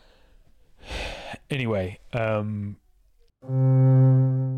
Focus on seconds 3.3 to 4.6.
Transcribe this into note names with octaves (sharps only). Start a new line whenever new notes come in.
C3